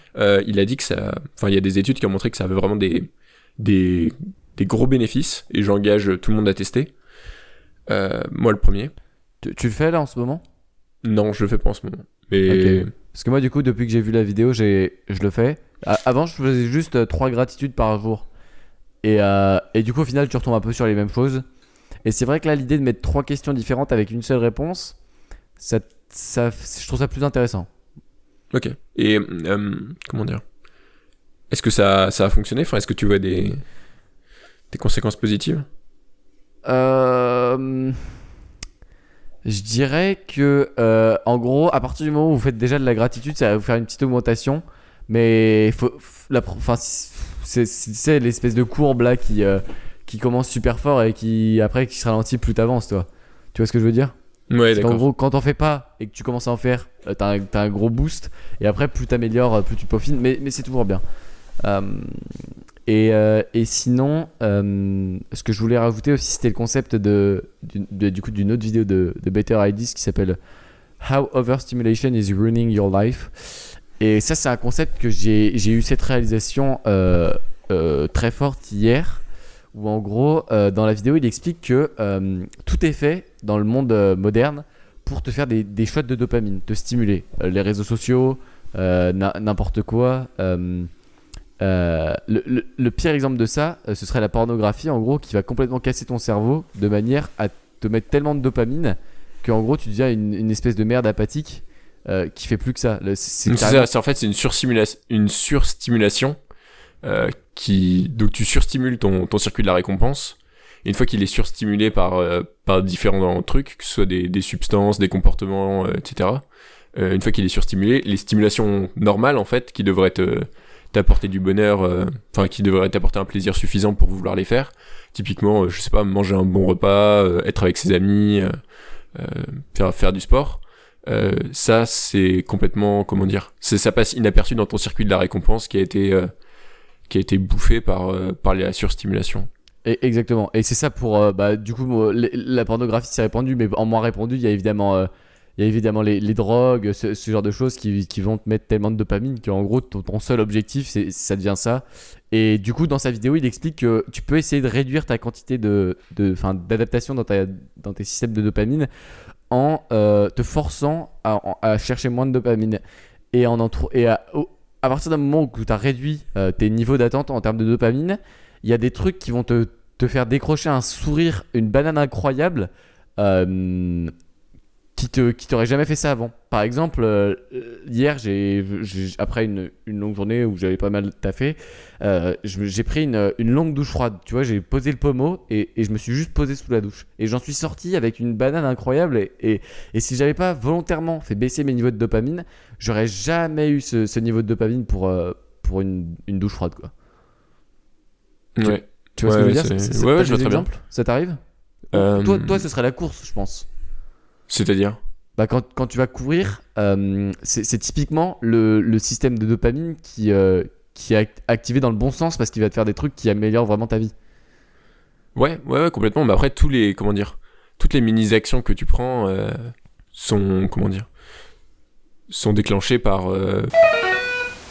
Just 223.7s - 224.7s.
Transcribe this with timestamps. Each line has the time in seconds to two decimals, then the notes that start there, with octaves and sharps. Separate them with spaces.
223.74 E5
223.84 D#5
223.93 A#4
224.03 F#4
224.12 B4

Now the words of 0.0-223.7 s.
euh, il a dit que ça... Enfin, il y a des études qui ont montré que ça avait vraiment des, des, des gros bénéfices, et j'engage tout le monde à tester. Euh, moi, le premier. Tu, tu le fais là en ce moment? Non, je le fais pas en ce moment. Mais... Parce que moi, du coup, depuis que j'ai vu la vidéo, j'ai, je le fais. A- Avant, je faisais juste euh, trois gratitudes par jour. Et, euh, et du coup, au final, tu retombes un peu sur les mêmes choses. Et c'est vrai que là, l'idée de mettre trois questions différentes avec une seule réponse, ça, ça, je trouve ça plus intéressant. Ok. Et euh, comment dire? Est-ce que ça, ça a fonctionné? Enfin, est-ce que tu vois des, des conséquences positives? Euh, je dirais que, euh, en gros, à partir du moment où vous faites déjà de la gratitude, ça va vous faire une petite augmentation. Mais faut, f- la, pro- enfin, c'est, l'espèce de courbe là qui, euh, qui commence super fort et qui après qui se ralentit plus t'avances, toi. Tu vois ce que je veux dire? Ouais, En d'accord. gros, quand t'en fais pas et que tu commences à en faire, euh, t'as un, un gros boost. Et après, plus t'améliores, plus tu peaufines. Mais, mais c'est toujours bien. Euh, et, euh, et sinon, euh, ce que je voulais rajouter aussi, c'était le concept de, du, coup d'une autre vidéo de, Better Ideas qui s'appelle How Overstimulation is Ruining Your Life. Et ça, c'est un concept que j'ai eu cette réalisation euh, très forte hier. Où en gros, dans la vidéo, il explique que tout est fait dans le monde moderne pour te faire des, des shots de dopamine, te stimuler. Les réseaux sociaux, n'importe quoi. Euh, le, le- le pire exemple de ça, euh, ce serait la pornographie, en gros, qui va complètement casser ton cerveau de manière à te mettre tellement de dopamine qu'en gros, tu deviens une, une espèce de merde apathique euh, qui fait plus que ça. C'est carrément- en fait c'est une surstimulation, une surstimulation euh, qui donc tu surstimules ton, ton circuit de la récompense. Et une fois qu'il est surstimulé par par différents trucs, que ce soit des, des substances, des comportements, etc. une fois qu'il est surstimulé, les stimulations normales en fait qui devraient te t'apporter du bonheur, euh, enfin qui devraient t'apporter un plaisir suffisant pour vouloir les faire. Typiquement, euh, je sais pas, manger un bon repas, euh, être avec ses amis, euh, faire faire du sport. Ça c'est complètement comment dire ça passe inaperçu dans ton circuit de la récompense qui a été qui a été bouffé par par la surstimulation Et- exactement. Et c'est ça pour. bah, du coup, la pornographie s'est répandue, mais en moins répandu, il y a évidemment, il y a évidemment les, les drogues, ce, genre de choses qui, qui vont te mettre tellement de dopamine qu'en gros, ton, seul objectif, ça devient ça. Et du coup, dans sa vidéo, il explique que tu peux essayer de réduire ta quantité de, de, d'adaptation dans, ta, dans tes systèmes de dopamine en euh, te forçant à, chercher moins de dopamine. Et, en et à, à partir d'un moment où tu as réduit euh, tes niveaux d'attente en termes de dopamine, il y a des trucs qui vont te, te faire décrocher un sourire, une banane incroyable, euh, qui te qui t'aurait jamais fait ça avant. Par exemple, euh, hier, j'ai, après une, une longue journée où j'avais pas mal taffé, euh, j'ai pris une, une longue douche froide. Tu vois, j'ai posé le pommeau et, et je me suis juste posé sous la douche. Et j'en suis sorti avec une banane incroyable. Et, et, et si j'avais pas volontairement fait baisser mes niveaux de dopamine, j'aurais jamais eu ce, ce niveau de dopamine pour, euh, pour une, une douche froide, quoi. ouais Tu vois Ouais, ce que je veux dire? ouais, ouais, je vois très bien. exemples? Ça t'arrive? Toi, toi, ce serait la course, je pense. C'est-à-dire Bah, quand, quand tu vas courir, euh, c'est typiquement le, le système de dopamine qui, euh, qui est act- activé dans le bon sens parce qu'il va te faire des trucs qui améliorent vraiment ta vie. ouais, ouais ouais complètement. Mais après tous les comment dire toutes les mini actions que tu prends euh, sont comment dire sont déclenchées par